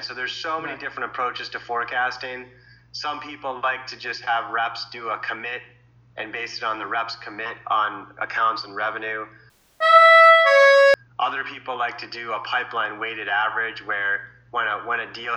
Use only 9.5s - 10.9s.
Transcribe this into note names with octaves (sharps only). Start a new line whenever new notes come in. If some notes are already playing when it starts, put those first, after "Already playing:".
E5
C#5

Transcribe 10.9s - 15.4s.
Other people like to do a pipeline weighted average where when a, when a deal